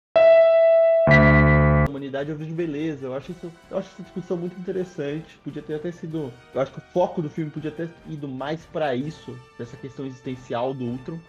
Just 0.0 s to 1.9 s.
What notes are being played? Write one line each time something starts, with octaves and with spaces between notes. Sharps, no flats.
E5
D2 B6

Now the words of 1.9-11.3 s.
humanidade, eu vejo beleza. Eu acho, isso, eu acho essa discussão muito interessante. Podia ter até sido. Eu acho que o foco do filme podia ter ido mais pra isso, dessa questão existencial do Ultron.